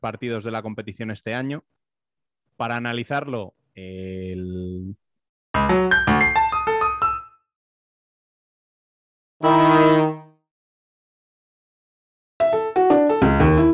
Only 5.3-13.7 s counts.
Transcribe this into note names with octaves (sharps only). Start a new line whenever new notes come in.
C#2
F#3
G6
D2
C7
A5
D#6
A4
D#6
E6
D#3 E4
E5
A4
F#4
D4
A4
C#2
D#2
E4